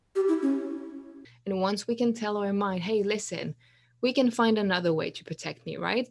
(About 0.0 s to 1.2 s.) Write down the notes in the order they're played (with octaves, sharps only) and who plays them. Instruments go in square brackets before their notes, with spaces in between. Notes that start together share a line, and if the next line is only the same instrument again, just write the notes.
[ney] G4
E4
C#4